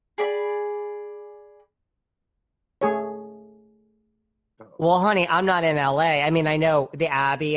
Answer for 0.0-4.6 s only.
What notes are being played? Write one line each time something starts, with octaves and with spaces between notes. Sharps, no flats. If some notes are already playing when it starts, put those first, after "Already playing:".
G#4 D5 B5
A3 G#4 C#5